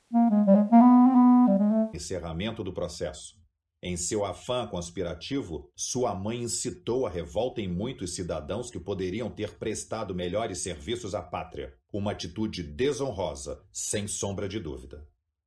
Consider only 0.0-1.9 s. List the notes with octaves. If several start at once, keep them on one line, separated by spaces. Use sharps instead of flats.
A#3
G#3
G3
G#3
A#3
B3
C4
B3
G3
G#3
A3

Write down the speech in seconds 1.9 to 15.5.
encerramento do processo. Em seu afã conspirativo, sua mãe incitou a revolta em muitos cidadãos que poderiam ter prestado melhores serviços à pátria. Uma atitude desonrosa, sem sombra de dúvida.